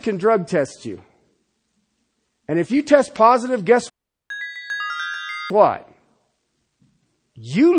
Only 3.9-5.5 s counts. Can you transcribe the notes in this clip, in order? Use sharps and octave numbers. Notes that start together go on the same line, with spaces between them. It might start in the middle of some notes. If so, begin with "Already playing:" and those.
G#6
B6
B6
G#6
D#6
F6
G6
G#6
C7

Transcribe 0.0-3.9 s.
can drug test you. And if you test positive, guess